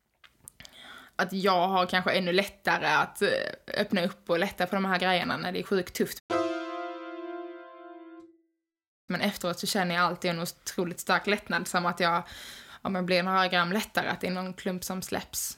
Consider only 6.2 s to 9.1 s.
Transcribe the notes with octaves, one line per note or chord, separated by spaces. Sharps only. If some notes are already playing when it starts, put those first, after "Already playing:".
E4 F4 C5 E5 D#6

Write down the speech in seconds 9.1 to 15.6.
Men efteråt så känner jag alltid en otroligt stark lättnad. Som att jag, om jag blir några gram lättare, att det är någon klump som släpps.